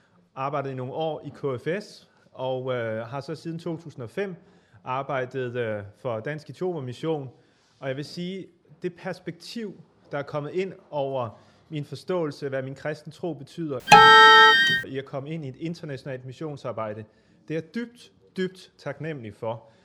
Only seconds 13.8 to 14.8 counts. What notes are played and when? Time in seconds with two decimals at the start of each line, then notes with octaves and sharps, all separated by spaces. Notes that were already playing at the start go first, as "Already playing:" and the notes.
13.92 A4 G#5 G6 A#6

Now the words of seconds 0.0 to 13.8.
arbejdet i nogle år i KFS, og øh, har så siden 2005 arbejdet øh, for Dansk Mission. Og jeg vil sige, det perspektiv, der er kommet ind over min forståelse af, hvad min kristen tro betyder